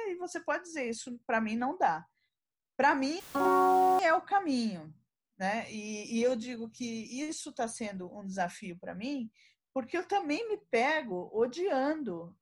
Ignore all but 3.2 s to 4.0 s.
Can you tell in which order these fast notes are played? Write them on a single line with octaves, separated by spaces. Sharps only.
C#4 F#3 F#4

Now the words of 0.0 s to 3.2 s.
e você pode dizer isso para mim não dá. Para mim